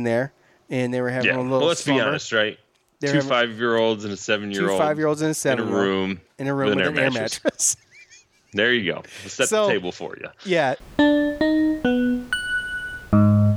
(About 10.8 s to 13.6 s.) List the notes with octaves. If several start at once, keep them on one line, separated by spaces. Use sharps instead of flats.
D4
D#4
B3
F#6
G#2